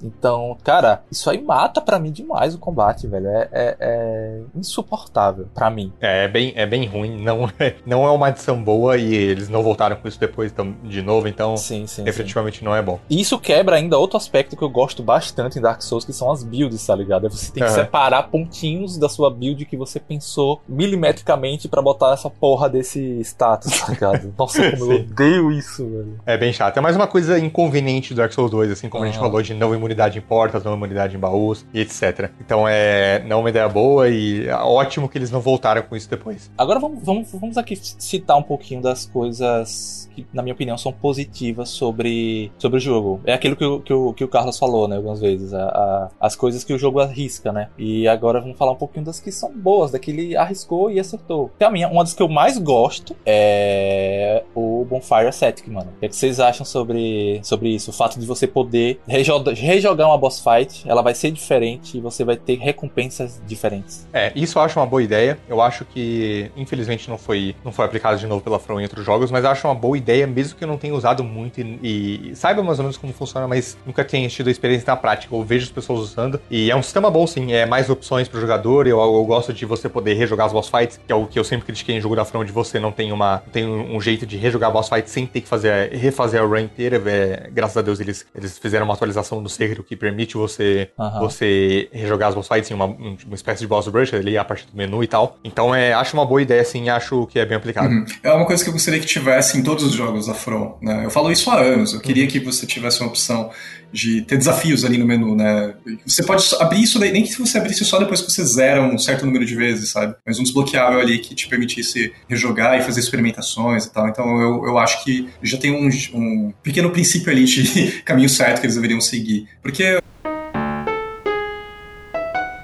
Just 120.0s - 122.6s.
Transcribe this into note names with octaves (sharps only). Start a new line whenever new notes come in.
D#4
D2
A4
G#4
E5
F#5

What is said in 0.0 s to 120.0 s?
Então, cara, isso aí mata para mim demais o combate, velho. É, é, é insuportável para mim. É, é, bem, é bem ruim. Não é, não é uma adição boa e eles não voltaram com isso depois de novo, então sim, sim, definitivamente sim. não é bom. E isso quebra ainda outro aspecto que eu gosto bastante em Dark Souls, que são as builds, tá ligado? É você tem que uhum. separar pontinhos da sua build que você pensou milimetricamente para botar essa porra desse status, tá ligado? Nossa, como eu odeio isso, velho. É bem chato. É mais uma coisa inconveniente do Dark Souls 2, assim como a gente falou de não imunidade em portas, não imunidade em baús e etc. Então é não uma ideia boa e é ótimo que eles não voltaram com isso depois. Agora vamos, vamos, vamos aqui citar um pouquinho das coisas que, na minha opinião, são positivas sobre, sobre o jogo. É aquilo que, o, que, o, que o Carlos falou, né, algumas vezes. A, a, as coisas que o jogo arrisca, né? E agora vamos falar um pouquinho das que são boas, da que ele arriscou e acertou. Pra mim, uma das que eu mais gosto é o Bonfire Ascetic, mano. O que, é que vocês acham sobre, sobre isso? O fato de você poder rejogar, rejogar uma boss fight, ela vai ser diferente e você vai ter recompensas diferentes. É, isso eu acho uma boa ideia. Eu acho que, infelizmente, não foi, não foi aplicado de novo pela From outros jogos, mas acho uma boa ideia, mesmo que eu não tenha usado muito e, e saiba mais ou menos como funciona, mas nunca tenha tido a experiência na prática. Eu vejo as pessoas usando e é um sistema bom, sim. É mais opções pro jogador. Eu, eu gosto de você poder rejogar as boss fights, que é o que eu sempre critiquei em jogo da From, de você não tem uma tem um, jeito de rejogar boss fights sem ter que fazer refazer a run inteira. É, graças a Deus eles, eles fizeram uma atualização do Sekiro que permite você uhum. você rejogar as boss fights em uma, uma espécie de boss rush ali a partir do menu e tal. Então é, acho uma boa ideia, sim. Acho que é bem aplicado. Uhum. É uma coisa que eu gostaria que tivesse em todos os jogos da From. Né? Eu falo isso há anos. Eu queria uhum. que você tivesse uma opção de ter desafios ali no menu, né? Você pode abrir isso daí, nem que você abrisse só depois que você zera um certo número de vezes, sabe? Mas um desbloqueável ali que te permitisse rejogar e fazer experimentações e tal. Então eu, eu acho que já tem um, um pequeno princípio ali de caminho certo que eles deveriam seguir. Porque